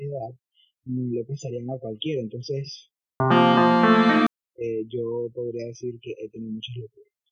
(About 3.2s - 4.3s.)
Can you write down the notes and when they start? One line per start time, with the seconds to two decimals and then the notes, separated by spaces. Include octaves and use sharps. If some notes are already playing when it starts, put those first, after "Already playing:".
Already playing: C3
3.30 F3 A#3
3.57 F3
3.83 A3
4.09 D#4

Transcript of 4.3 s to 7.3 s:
eh, yo podría decir que he tenido muchas locuras.